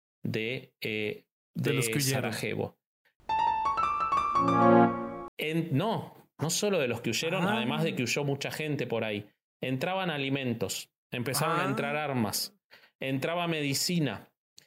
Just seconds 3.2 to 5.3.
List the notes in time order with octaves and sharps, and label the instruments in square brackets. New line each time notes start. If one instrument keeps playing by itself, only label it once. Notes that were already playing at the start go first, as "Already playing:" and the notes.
[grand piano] A5
A#5
A5
C#6
E6
D6
E6
C#6
D6
[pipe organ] A#2 F3 C#4 [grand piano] C#6
[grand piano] D6
C#6